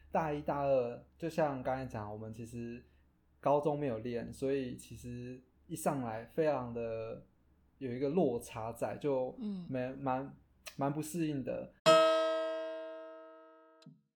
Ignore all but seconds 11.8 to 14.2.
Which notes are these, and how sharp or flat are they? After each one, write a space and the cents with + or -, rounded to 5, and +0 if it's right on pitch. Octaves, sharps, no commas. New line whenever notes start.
E4 -45 A#4 +0 C6 +0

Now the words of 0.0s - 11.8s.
大一大二，就像刚才讲，我们其实高中没有练，所以其实一上来非常的有一个落差在，就嗯蛮蛮蛮不适应的。